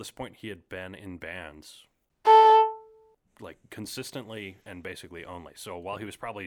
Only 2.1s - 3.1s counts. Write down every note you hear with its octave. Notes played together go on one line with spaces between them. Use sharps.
A4